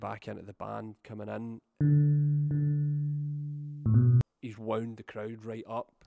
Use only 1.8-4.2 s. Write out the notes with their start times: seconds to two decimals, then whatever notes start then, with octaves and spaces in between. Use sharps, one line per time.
1.81 D3
2.51 D3
3.86 A2
3.94 B2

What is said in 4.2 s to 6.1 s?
he's wound the crowd right up.